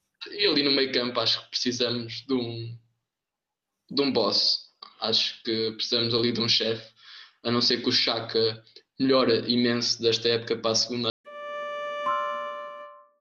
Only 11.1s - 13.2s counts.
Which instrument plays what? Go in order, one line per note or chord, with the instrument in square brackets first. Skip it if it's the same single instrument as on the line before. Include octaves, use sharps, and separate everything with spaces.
[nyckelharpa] D5
[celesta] C6 E6 F6